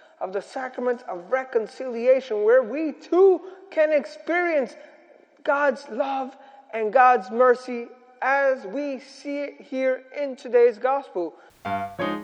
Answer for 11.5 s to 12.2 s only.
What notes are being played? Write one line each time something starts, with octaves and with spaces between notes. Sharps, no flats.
G2 F5
F3 G#3 D#4 C#5